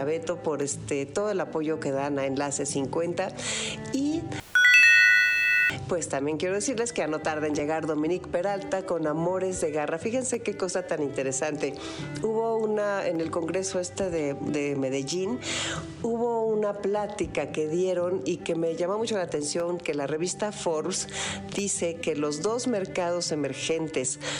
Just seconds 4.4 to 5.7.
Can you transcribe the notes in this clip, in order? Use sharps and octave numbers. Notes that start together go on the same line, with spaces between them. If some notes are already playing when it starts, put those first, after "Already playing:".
F#6
B6
E7
A#6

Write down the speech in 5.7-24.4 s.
pues también quiero decirles que a no tarda en llegar Dominique Peralta con Amores de Garra. Fíjense qué cosa tan interesante. Hubo una, en el Congreso este de, de Medellín, hubo una plática que dieron y que me llamó mucho la atención, que la revista Forbes dice que los dos mercados emergentes